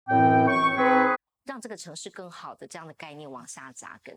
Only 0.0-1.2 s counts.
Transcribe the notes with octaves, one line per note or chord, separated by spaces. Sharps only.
F#2 A2 E3 C4 G5
C#6
C4 D#4 G#4 B4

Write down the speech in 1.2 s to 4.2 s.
让这个城市更好的这样的概念往下扎根？